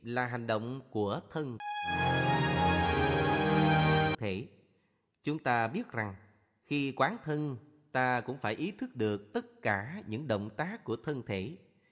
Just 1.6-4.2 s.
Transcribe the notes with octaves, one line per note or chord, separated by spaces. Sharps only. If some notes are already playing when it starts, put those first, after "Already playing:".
Already playing: G#5
F2 C3 D#3
D#2 C#3 A#5
F2 D#3 G#5
D#2 C#3 G5
G2 D#3 G#5
G2 D#3 G5
D#2 D#3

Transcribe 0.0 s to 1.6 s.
là hành động của thân